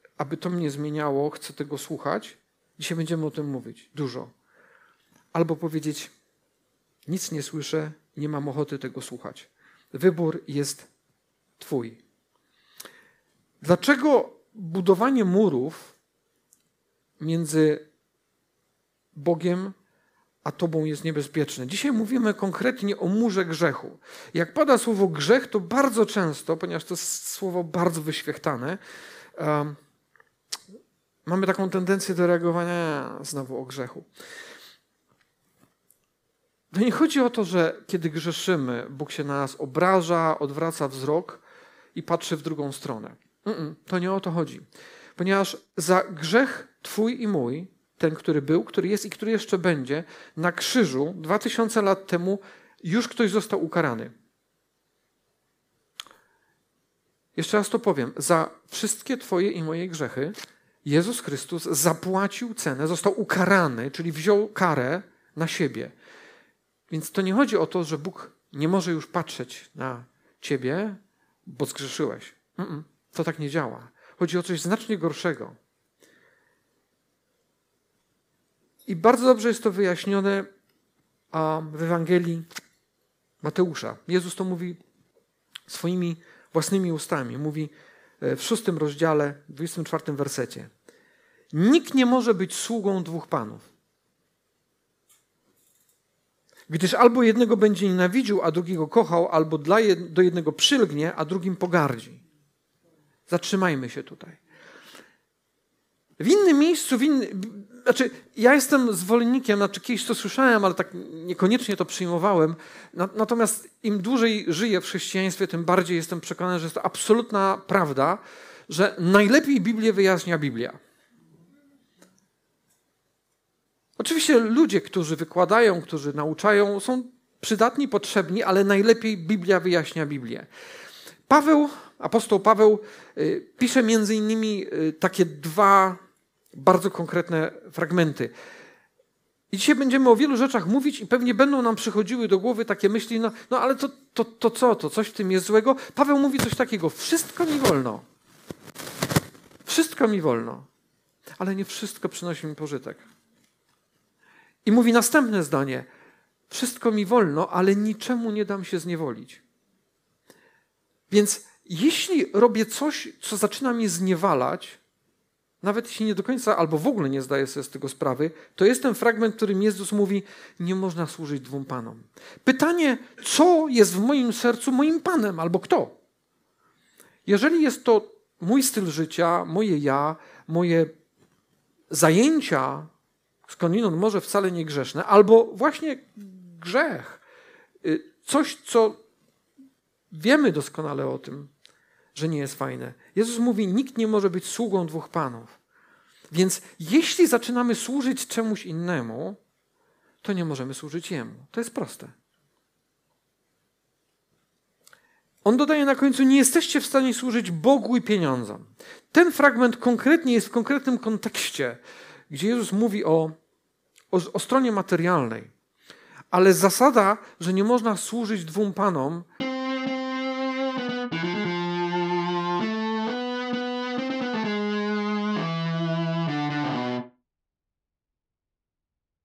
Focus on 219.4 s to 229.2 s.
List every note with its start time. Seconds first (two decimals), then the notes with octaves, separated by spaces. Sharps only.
219.41 C4
219.87 C4
220.78 B3
220.89 B3
221.12 E3
221.24 F3
221.35 G#3
221.45 F3
222.61 A3
223.07 B3
223.53 B3
223.98 C4
224.10 C4
224.21 B3
224.33 A3
224.44 G#3
225.36 E3
226.28 D3
226.50 D3
226.64 C3
226.73 B2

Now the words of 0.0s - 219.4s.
aby to mnie zmieniało, chcę tego słuchać. Dzisiaj będziemy o tym mówić dużo. Albo powiedzieć: Nic nie słyszę, nie mam ochoty tego słuchać. Wybór jest Twój. Dlaczego budowanie murów między Bogiem a tobą jest niebezpieczne. Dzisiaj mówimy konkretnie o murze grzechu. Jak pada słowo grzech, to bardzo często, ponieważ to jest słowo bardzo wyświechtane, um, mamy taką tendencję do reagowania znowu o grzechu. No nie chodzi o to, że kiedy grzeszymy, Bóg się na nas obraża, odwraca wzrok i patrzy w drugą stronę. Mm -mm, to nie o to chodzi. Ponieważ za grzech Twój i mój ten, który był, który jest i który jeszcze będzie, na krzyżu dwa tysiące lat temu już ktoś został ukarany. Jeszcze raz to powiem. Za wszystkie Twoje i moje grzechy Jezus Chrystus zapłacił cenę, został ukarany, czyli wziął karę na siebie. Więc to nie chodzi o to, że Bóg nie może już patrzeć na Ciebie, bo zgrzeszyłeś. Mm -mm, to tak nie działa. Chodzi o coś znacznie gorszego. I bardzo dobrze jest to wyjaśnione w Ewangelii Mateusza. Jezus to mówi swoimi własnymi ustami. Mówi e, w szóstym rozdziale, w 24 wersecie. Nikt nie może być sługą dwóch panów. Gdyż albo jednego będzie nienawidził, a drugiego kochał, albo dla jed do jednego przylgnie, a drugim pogardzi. Zatrzymajmy się tutaj. W innym miejscu, w inny, znaczy, ja jestem zwolennikiem, znaczy kiedyś to słyszałem, ale tak niekoniecznie to przyjmowałem. Natomiast im dłużej żyję w chrześcijaństwie, tym bardziej jestem przekonany, że jest to absolutna prawda, że najlepiej Biblię wyjaśnia Biblia. Oczywiście ludzie, którzy wykładają, którzy nauczają, są przydatni, potrzebni, ale najlepiej Biblia wyjaśnia Biblię. Paweł, apostoł Paweł y, pisze między innymi y, takie dwa bardzo konkretne fragmenty. I dzisiaj będziemy o wielu rzeczach mówić i pewnie będą nam przychodziły do głowy takie myśli, no, no ale to, to, to co, to coś w tym jest złego? Paweł mówi coś takiego, wszystko mi wolno. Wszystko mi wolno, ale nie wszystko przynosi mi pożytek. I mówi następne zdanie, wszystko mi wolno, ale niczemu nie dam się zniewolić. Więc jeśli robię coś, co zaczyna mnie zniewalać, nawet jeśli nie do końca albo w ogóle nie zdaję sobie z tego sprawy, to jest ten fragment, w którym Jezus mówi: Nie można służyć dwóm panom. Pytanie, co jest w moim sercu moim panem albo kto? Jeżeli jest to mój styl życia, moje ja, moje zajęcia, skądinąd może wcale nie grzeszne, albo właśnie grzech, y, coś, co wiemy doskonale o tym, że nie jest fajne. Jezus mówi: Nikt nie może być sługą dwóch panów. Więc jeśli zaczynamy służyć czemuś innemu, to nie możemy służyć Jemu. To jest proste. On dodaje na końcu: Nie jesteście w stanie służyć Bogu i pieniądzom. Ten fragment konkretnie jest w konkretnym kontekście, gdzie Jezus mówi o, o, o stronie materialnej. Ale zasada, że nie można służyć dwóm panom,